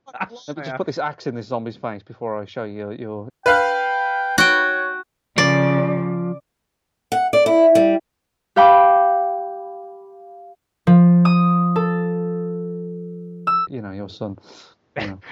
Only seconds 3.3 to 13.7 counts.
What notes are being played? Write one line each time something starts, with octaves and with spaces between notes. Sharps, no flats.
B4 F5 G5 F#6
F#4 C#5 G5
C#3 F3 D5
F#5
D5
E4
G3
G4 F5 G5 B5 D6
F3
D#6
A4
E6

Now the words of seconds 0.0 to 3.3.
Let me just put this axe in this zombie's face before I show you your